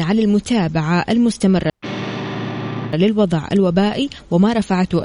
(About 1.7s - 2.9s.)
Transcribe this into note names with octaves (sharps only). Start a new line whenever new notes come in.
A#2 D3 D#3 F#3 G3 B3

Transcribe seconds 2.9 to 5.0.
للوضع الوبائي وما رفعته